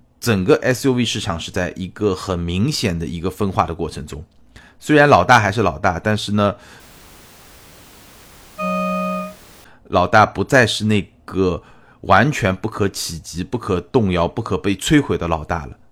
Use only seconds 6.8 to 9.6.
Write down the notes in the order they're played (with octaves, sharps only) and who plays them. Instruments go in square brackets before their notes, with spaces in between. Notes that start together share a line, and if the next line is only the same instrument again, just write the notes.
[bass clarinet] F#3 [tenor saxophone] D#5